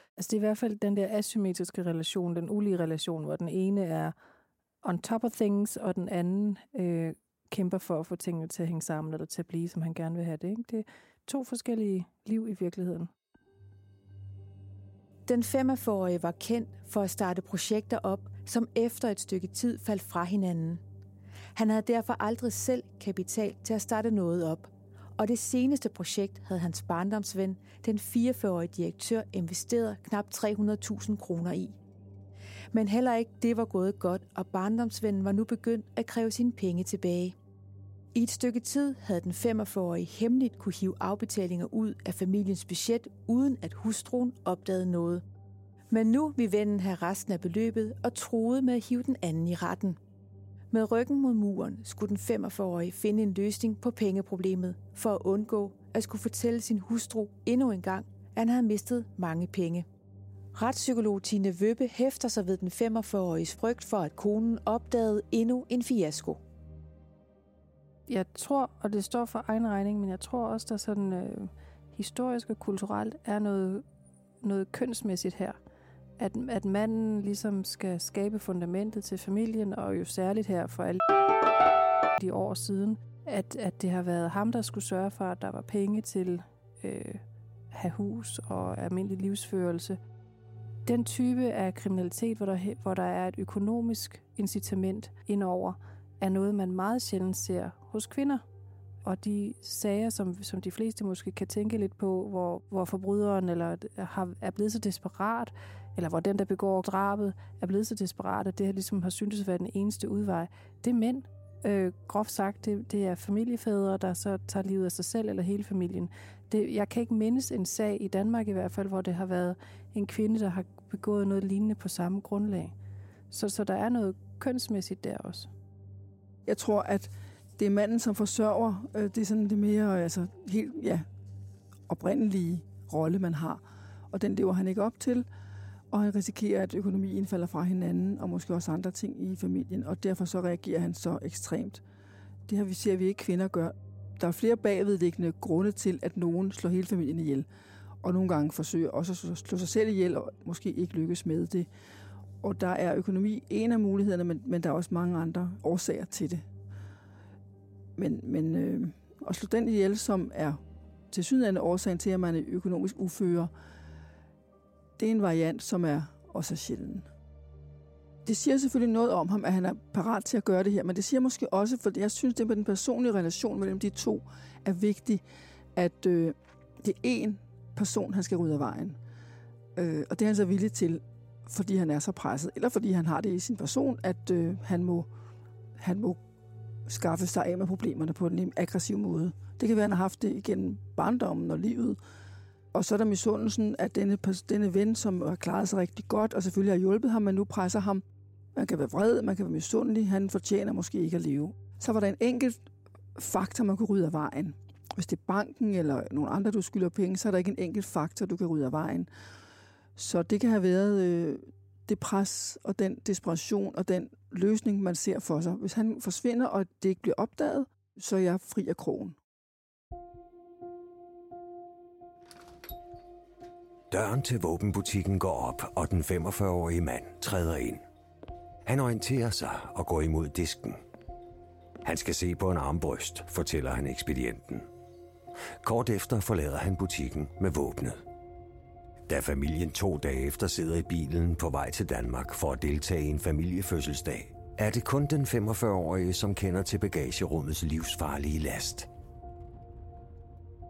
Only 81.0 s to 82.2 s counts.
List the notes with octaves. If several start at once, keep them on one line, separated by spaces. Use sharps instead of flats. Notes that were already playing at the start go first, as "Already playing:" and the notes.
Already playing: E5
G4
A4
D5 E5
F#5
E5
D5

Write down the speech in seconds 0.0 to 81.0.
Altså det er i hvert fald den der asymmetriske relation, den ulige relation, hvor den ene er on top of things, og den anden øh, kæmper for at få tingene til at hænge sammen, eller til at blive, som han gerne vil have det. Ikke? Det er to forskellige liv i virkeligheden. Den 45-årige var kendt for at starte projekter op, som efter et stykke tid faldt fra hinanden. Han havde derfor aldrig selv kapital til at starte noget op, og det seneste projekt havde hans barndomsven, den 44-årige direktør, investeret knap 300.000 kroner i. Men heller ikke det var gået godt, og barndomsvennen var nu begyndt at kræve sine penge tilbage. I et stykke tid havde den 45-årige hemmeligt kunne hive afbetalinger ud af familiens budget, uden at hustruen opdagede noget. Men nu vil vennen have resten af beløbet og troede med at hive den anden i retten. Med ryggen mod muren skulle den 45-årige finde en løsning på pengeproblemet for at undgå at skulle fortælle sin hustru endnu en gang, at han havde mistet mange penge. Retspsykolog Tine Vøbbe hæfter sig ved den 45-åriges frygt for, at konen opdagede endnu en fiasko. Jeg tror, og det står for egen regning, men jeg tror også, der sådan øh, historisk og kulturelt er noget, noget kønsmæssigt her. At, at manden ligesom skal skabe fundamentet til familien, og jo særligt her for alle